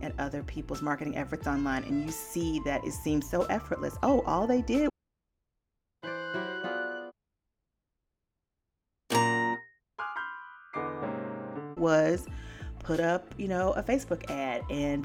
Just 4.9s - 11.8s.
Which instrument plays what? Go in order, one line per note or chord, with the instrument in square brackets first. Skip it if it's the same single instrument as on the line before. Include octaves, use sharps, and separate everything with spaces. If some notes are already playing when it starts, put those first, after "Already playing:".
[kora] E3 D5 [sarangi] C5 [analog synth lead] F#6
[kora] F#3 E4 G4
[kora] B3 F4 G#4 [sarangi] D5
[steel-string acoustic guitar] F#2 A#2 A5 A#5
[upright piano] G#5 C6 D6 D#6 F6 F#6
B5 C6 F6 G6
E2 D3 B3 D#5 D6 C7
G#2 C3 A#3 C4 C#4
D3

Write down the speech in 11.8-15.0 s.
was put up, you know, a Facebook ad and